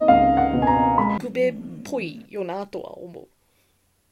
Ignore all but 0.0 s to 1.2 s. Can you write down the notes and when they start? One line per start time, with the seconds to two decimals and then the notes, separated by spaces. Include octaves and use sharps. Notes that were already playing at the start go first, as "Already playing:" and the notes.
Already playing: A#3 D#4 D#5
0.08 C#2 F5
0.37 F#5
0.53 B2
0.62 G#5
0.67 A#5
0.97 G#3 B5